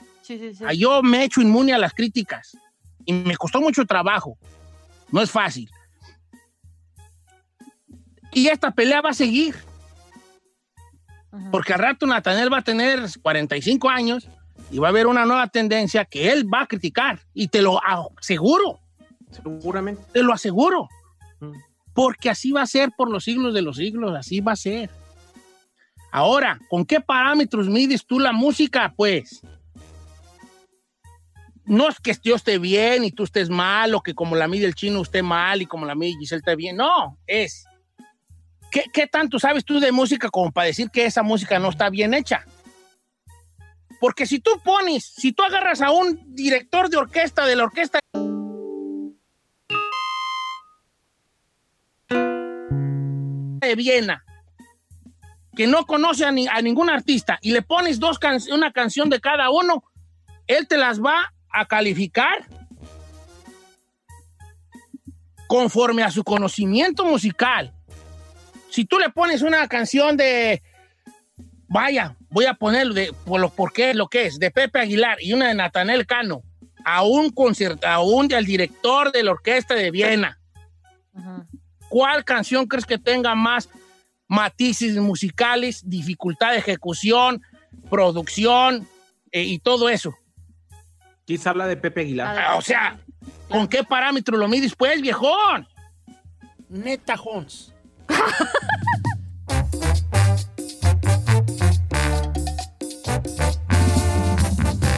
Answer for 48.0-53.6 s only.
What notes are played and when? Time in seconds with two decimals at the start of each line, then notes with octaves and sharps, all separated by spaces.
48.14 G#3 D4 G4 A4
49.70 G#4 D#6 E7 F7
49.92 C6
52.11 B3 F4
52.71 C#3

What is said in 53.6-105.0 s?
de Viena, que no conoce a, ni- ningún artista, y le pones dos una canción de cada uno, él te las va a calificar conforme a su conocimiento musical. Si tú le pones una canción de, vaya, voy a ponerlo de, por lo, porque es lo que es, de Pepe Aguilar y una de Natanel Cano, a un concierto, a un del director de la orquesta de Viena, ¿cuál canción crees que tenga más matices musicales, dificultad de ejecución, producción eh, y todo eso? Quizá habla de Pepe Aguilar. Ah, o sea, ¿con qué parámetro lo mides, pues, viejón? Neta, Jones.